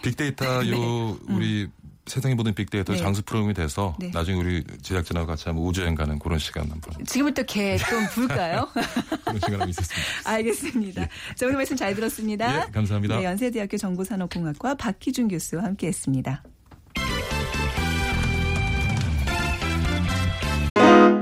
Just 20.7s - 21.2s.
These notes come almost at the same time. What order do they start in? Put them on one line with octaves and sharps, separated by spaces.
G#3 B3 D#4 F4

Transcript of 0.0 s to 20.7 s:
빅데이터 요 우리 세상이 보는 빅데이터 네. 장수 프로그램이 돼서 네. 나중에 우리 제작진하고 같이 한번 우주여행 가는 그런 시간 한번 지금부터 개 좀 불까요? 그런 시간 한번 있었습니다. 알겠습니다. 자, 오늘 말씀 잘 들었습니다. 예, 감사합니다. 네, 연세대학교 정보산업공학과 박희준 교수와 함께했습니다.